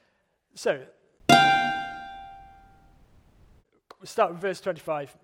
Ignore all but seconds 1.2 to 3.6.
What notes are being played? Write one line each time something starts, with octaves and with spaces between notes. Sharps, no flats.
F5 G5